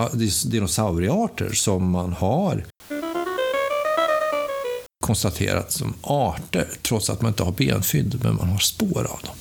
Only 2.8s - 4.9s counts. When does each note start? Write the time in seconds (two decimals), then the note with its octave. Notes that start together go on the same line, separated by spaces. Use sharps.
2.91 D4
3.02 E4
3.14 F4
3.26 F#4
3.38 C5
3.53 C#5
3.70 D5
3.85 D#5
3.98 E5
4.08 D#5
4.21 D#5
4.32 D5
4.48 C#5
4.64 B4